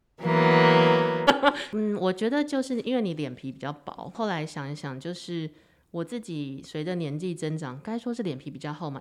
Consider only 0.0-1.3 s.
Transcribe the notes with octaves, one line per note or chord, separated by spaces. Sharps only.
E3 F#3 A#3 B3